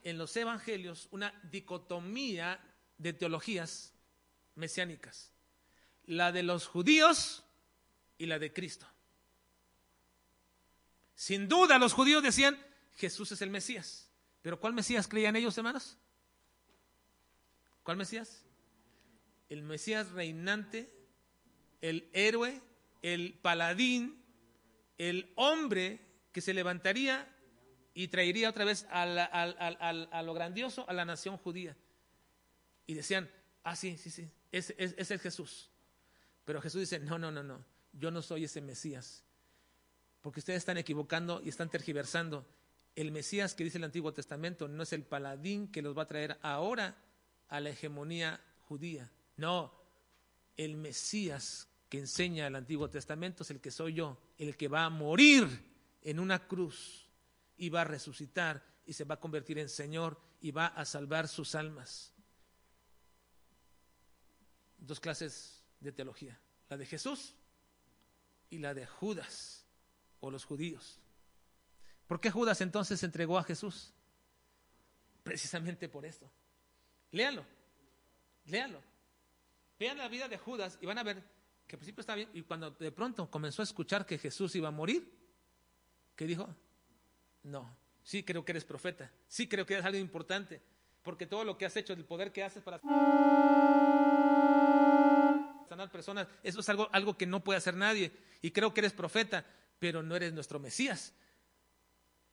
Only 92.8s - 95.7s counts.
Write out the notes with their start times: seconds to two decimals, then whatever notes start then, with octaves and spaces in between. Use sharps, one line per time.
92.85 C#4 D4